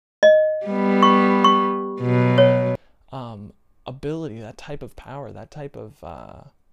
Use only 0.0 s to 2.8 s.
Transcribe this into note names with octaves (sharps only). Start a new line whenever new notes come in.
D#5
G3 B3
C#6
C#6
B2 F#3
C#5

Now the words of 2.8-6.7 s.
um, ability that type of power that type of uh,